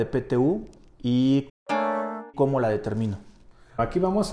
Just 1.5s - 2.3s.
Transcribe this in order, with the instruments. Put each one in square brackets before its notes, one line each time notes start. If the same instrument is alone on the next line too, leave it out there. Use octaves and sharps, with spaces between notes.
[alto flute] A3 [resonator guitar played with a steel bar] A#3 D4 G#5 [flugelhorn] C#5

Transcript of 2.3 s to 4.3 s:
cómo la determino? Aquí vamos